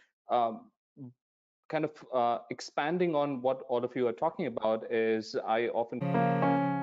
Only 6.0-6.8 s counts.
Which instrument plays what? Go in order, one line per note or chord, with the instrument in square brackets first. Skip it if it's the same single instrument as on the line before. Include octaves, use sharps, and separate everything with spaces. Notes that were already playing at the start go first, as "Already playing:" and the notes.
Already playing: [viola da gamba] C#3 F3
[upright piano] A#3
C#4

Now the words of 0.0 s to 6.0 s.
um, kind of uh, expanding on what all of you are talking about is I often